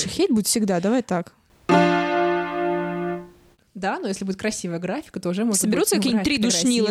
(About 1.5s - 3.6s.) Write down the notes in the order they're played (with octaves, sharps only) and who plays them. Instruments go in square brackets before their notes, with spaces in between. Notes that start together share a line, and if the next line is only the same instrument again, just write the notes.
[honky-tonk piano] F3 D4 F4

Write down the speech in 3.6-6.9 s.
Да, но если будет красивая графика, то уже можно Соберутся ну, какие-нибудь три душнилы, красивая.